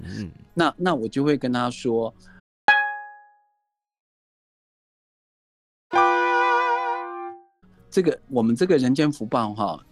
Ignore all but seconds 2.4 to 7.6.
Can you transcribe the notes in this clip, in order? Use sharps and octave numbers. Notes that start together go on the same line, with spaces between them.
G#5
F4 B4 G5 D6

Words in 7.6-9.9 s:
这个我们这个人间福报哈。